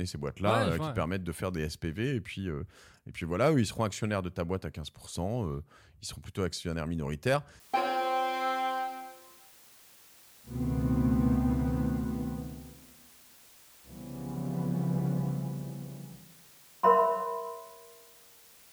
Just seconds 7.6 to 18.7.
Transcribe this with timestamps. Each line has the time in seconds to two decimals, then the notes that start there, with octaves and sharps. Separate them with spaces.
7.73 C4 F4 C#5 G5
10.47 C#2 B2 D#3 A3 B3 C4
13.87 C2 C#3 E3 F3 G3 B3
16.83 A#4 C#5 E5 B5 C6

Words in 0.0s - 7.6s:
ces boîtes-là, qui permettent de faire des SPV. Et puis, et puis voilà, ils seront actionnaires de ta boîte à 15%, ils seront plutôt actionnaires minoritaires.